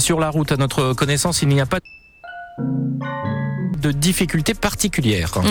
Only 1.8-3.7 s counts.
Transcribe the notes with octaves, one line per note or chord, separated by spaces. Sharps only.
E7
F5 F#6
C#3 E3 A#3 C4
C#5 A5 C6 D6 F#6 A#6
G#2 C#3 G3 A3 G#6 B6
E3 F#3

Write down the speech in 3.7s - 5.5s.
de difficultés particulières.